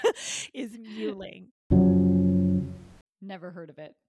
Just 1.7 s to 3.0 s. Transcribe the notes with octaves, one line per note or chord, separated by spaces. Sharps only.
F#2 C#3 F3 F#3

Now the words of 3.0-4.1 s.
Never heard of it.